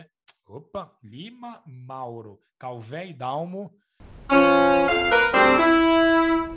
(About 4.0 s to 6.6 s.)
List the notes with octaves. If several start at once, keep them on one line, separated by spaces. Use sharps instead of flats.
F3 C#4
F2 F5
A#4 B4
D2 G3 C4
E4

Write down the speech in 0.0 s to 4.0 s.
opa, Lima, Mauro, Calvé e Dalmo,